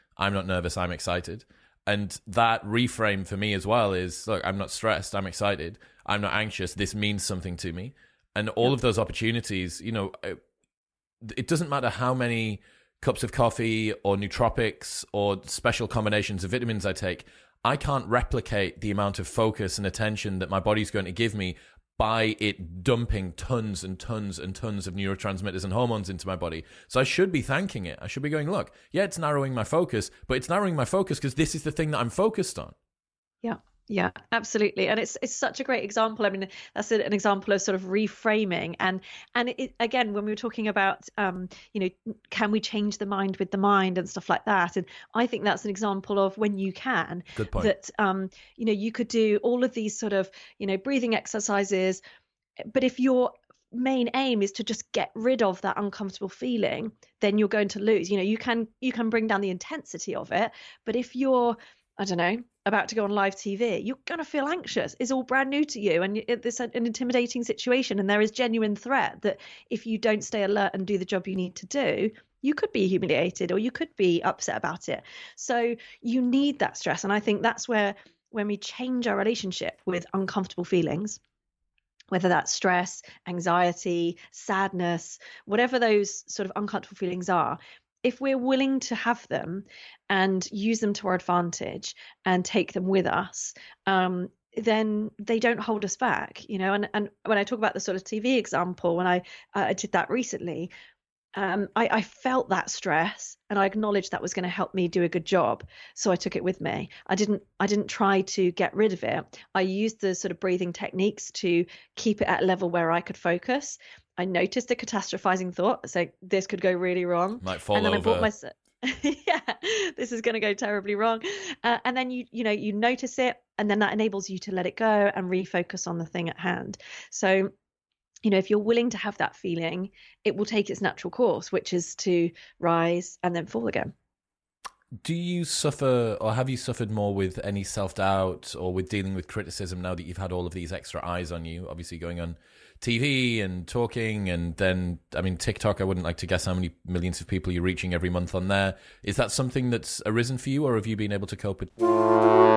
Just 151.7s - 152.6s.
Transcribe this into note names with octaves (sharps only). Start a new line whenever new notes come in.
A2 F4
F4
F#4